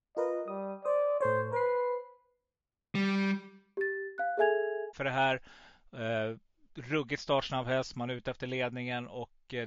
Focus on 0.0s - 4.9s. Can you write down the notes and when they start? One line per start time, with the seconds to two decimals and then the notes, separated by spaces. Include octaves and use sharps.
0.17 F4 A#4 B4 D#5
0.48 G3 D#6
0.85 C5 D5 D#6
1.21 A2 A4 C5 C#5
1.52 B4 C5 C7
2.95 G3
3.77 G4 A6
4.18 F5 F#6
4.37 G#4 A4 E5 G#5 G#6 F7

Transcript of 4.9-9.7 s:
för det här. Eh, ruggigt startsnabb häst. Man är ute efter ledningen och eh,